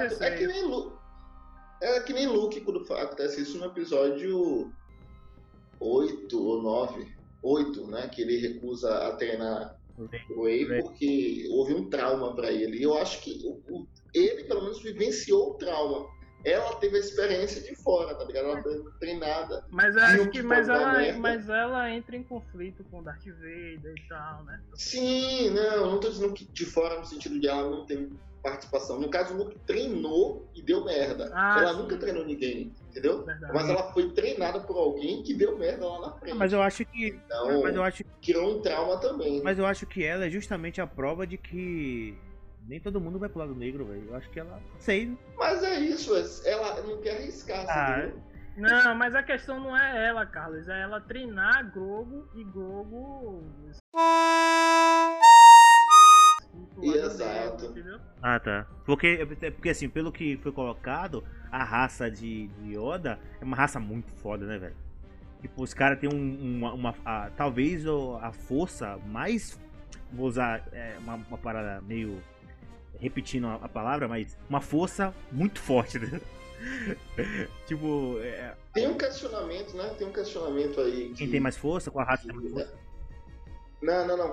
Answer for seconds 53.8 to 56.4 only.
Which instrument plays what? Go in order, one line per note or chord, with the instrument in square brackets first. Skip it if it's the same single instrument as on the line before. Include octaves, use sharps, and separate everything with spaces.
[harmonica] E4
A#5
D#6